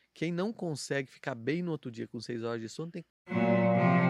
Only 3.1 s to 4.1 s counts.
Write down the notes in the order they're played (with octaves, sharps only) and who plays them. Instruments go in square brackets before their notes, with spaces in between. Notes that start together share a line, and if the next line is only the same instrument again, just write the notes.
[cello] A#2 F#3
C3 F3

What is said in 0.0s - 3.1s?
Quem não consegue ficar bem no outro dia com 6 horas de sono tem que